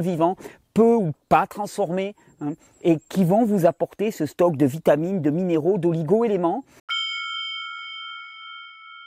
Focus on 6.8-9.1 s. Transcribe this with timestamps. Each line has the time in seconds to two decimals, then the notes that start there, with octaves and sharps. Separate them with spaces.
6.89 E6 F6 C#7 G7